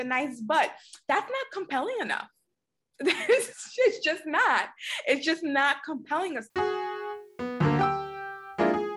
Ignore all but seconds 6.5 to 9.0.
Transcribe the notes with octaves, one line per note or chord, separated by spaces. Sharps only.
F#4 G#4
B3
D2 D3 A#3
G4 G5 E6
G#3 A#3 D4 E4 F4
G#4